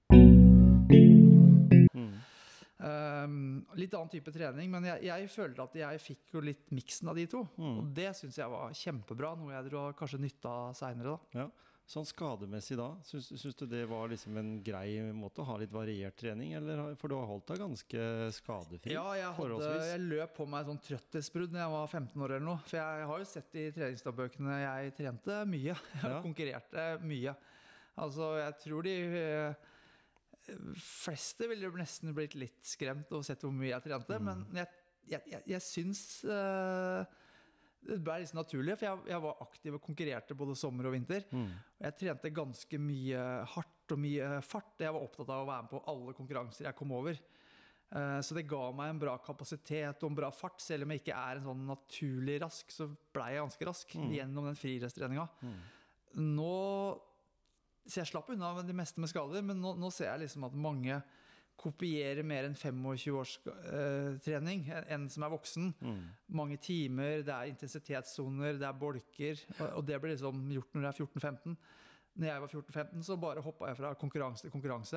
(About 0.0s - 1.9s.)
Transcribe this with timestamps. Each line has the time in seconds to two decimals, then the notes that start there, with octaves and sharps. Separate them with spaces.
0.10 C2 A#2 F#3 B3
0.90 C#3 F3 A3
1.71 C3 F3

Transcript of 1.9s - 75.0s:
Mm. Um, litt annen type trening, men jeg, jeg følte at jeg fikk jo litt miksen av de to. Mm. Og det syns jeg var kjempebra, noe jeg dro kanskje nytta seinere. Ja. Sånn skademessig da, syns, syns du det var liksom en grei måte å ha litt variert trening? Eller, for du har holdt deg ganske skadefri? Ja, jeg, hadde, jeg løp på meg sånn trøtthetsbrudd da jeg var 15 år eller noe. For jeg har jo sett i treningsdagbøkene jeg trente mye. Jeg Ja. konkurrerte mye. Altså, jeg tror de eh, fleste ville nesten blitt litt skremt og sett hvor mye jeg trente. Mm. Men jeg, jeg, jeg, jeg syns uh, det ble liksom naturlig, for jeg, jeg var aktiv og konkurrerte både sommer og vinter. Mm. Og jeg trente ganske mye hardt og mye fart. Jeg var opptatt av å være med på alle konkurranser jeg kom over. Uh, Så det ga meg en bra kapasitet og en bra fart. Selv om jeg ikke er en sånn naturlig rask, så blei jeg ganske rask Mm. gjennom den friidrettstreninga. Mm. Nå Så jeg slapp unna de det meste med skader, men nå, nå ser jeg liksom at mange kopierer mer enn 25 års uh, trening enn som er voksen Mm. mange timer, det er intensitetssoner, det er bolker. Og og det blir liksom gjort når du er 14-15. Når jeg var 14-15, så bare hoppa jeg fra konkurranse til konkurranse.